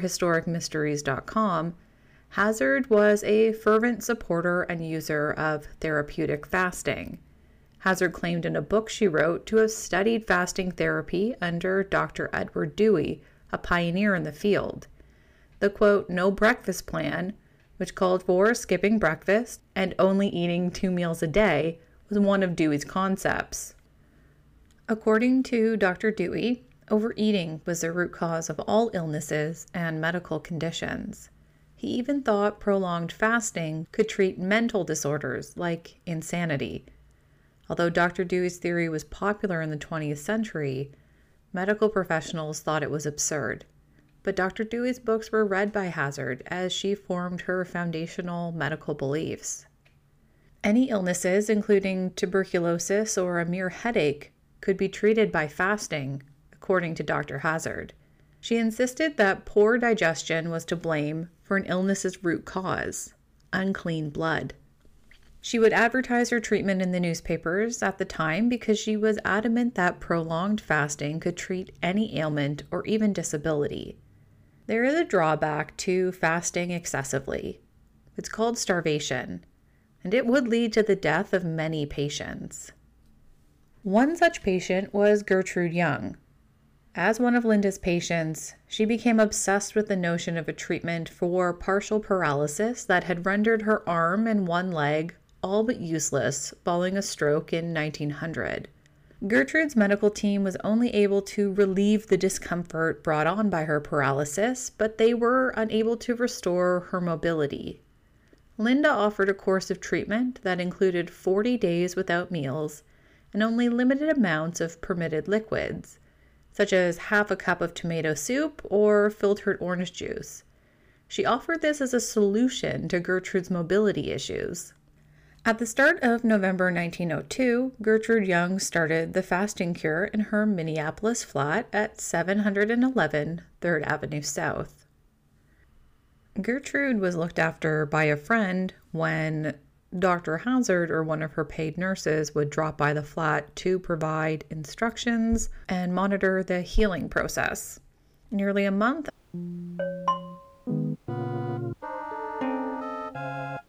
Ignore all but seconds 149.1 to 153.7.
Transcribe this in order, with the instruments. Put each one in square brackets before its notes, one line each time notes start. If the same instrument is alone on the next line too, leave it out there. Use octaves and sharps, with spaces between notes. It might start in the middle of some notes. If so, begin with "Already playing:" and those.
[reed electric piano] F3
[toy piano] C#5
C6
[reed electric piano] D#3 G#3 B3
[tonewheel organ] A#2 C#3 F4 [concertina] B3
[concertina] D4 D#4 [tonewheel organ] C5
[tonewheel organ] A4
[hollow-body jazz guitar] C4 C#4
[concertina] A4 D#5
[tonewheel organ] C#3 C5 E5 [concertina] F5 G#5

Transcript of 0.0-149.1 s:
HistoricMysteries.com, Hazzard was a fervent supporter and user of therapeutic fasting. Hazzard claimed in a book she wrote to have studied fasting therapy under Dr. Edward Dewey, a pioneer in the field. The quote, no breakfast plan, which called for skipping breakfast and only eating two meals a day, was one of Dewey's concepts. According to Dr. Dewey, Overeating was the root cause of all illnesses and medical conditions. He even thought prolonged fasting could treat mental disorders like insanity. Although Dr. Dewey's theory was popular in the 20th century, medical professionals thought it was absurd. But Dr. Dewey's books were read by Hazzard as she formed her foundational medical beliefs. Any illnesses, including tuberculosis or a mere headache, could be treated by fasting according to Dr. Hazzard. She insisted that poor digestion was to blame for an illness's root cause unclean blood. She would advertise her treatment in the newspapers at the time because she was adamant that prolonged fasting could treat any ailment or even disability. There is a drawback to fasting excessively. It's called starvation, and it would lead to the death of many patients. One such patient was Gertrude Young, as one of Linda's patients, she became obsessed with the notion of a treatment for partial paralysis that had rendered her arm and one leg all but useless following a stroke in 1900. Gertrude's medical team was only able to relieve the discomfort brought on by her paralysis, but they were unable to restore her mobility. Linda offered a course of treatment that included 40 days without meals and only limited amounts of permitted liquids such as half a cup of tomato soup or filtered orange juice. She offered this as a solution to Gertrude's mobility issues. At the start of November 1902, Gertrude Young started the fasting cure in her Minneapolis flat at 711 3rd Avenue South. Gertrude was looked after by a friend when Dr. Hazzard or one of her paid nurses would drop by the flat to provide instructions and monitor the healing process. Nearly a month